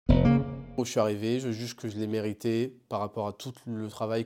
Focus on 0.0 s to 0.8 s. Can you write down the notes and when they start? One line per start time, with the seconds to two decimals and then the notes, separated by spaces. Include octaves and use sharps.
0.09 F1 B3
0.25 C#3 A#3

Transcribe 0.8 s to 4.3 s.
où je suis arrivé, je juge que je l'ai mérité par rapport à tout le travail